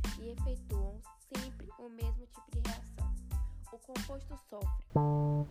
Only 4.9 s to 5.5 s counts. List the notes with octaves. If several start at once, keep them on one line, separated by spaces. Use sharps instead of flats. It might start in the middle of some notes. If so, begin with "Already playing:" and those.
D3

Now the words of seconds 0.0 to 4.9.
e efetuam sempre o mesmo tipo de reação. O composto sofre,